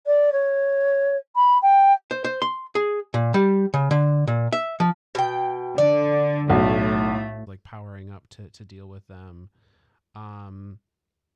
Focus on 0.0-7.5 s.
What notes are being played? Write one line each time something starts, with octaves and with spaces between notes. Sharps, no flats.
D5
C#5
B5
G5
C5
C5
C6
G#4
A#2
G3
C#3
D3
A#2
E5
F3
B2 G5
D3 D5
B1 A2 A3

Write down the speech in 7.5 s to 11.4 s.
like powering up to to deal with them. Um